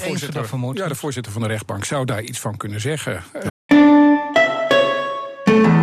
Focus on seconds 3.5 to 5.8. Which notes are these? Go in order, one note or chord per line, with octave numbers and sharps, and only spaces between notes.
D4
E5
C#5
A3
E2